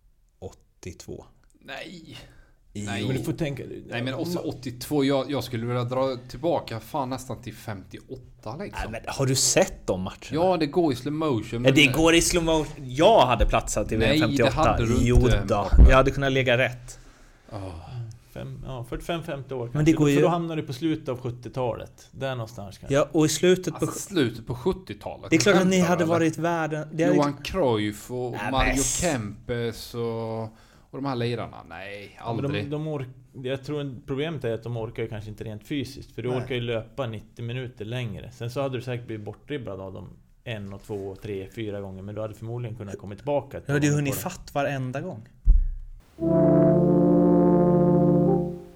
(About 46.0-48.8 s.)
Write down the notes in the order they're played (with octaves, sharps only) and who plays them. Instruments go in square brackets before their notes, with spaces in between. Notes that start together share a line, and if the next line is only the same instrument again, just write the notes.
[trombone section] D2 D3 F3 E4
F4
G4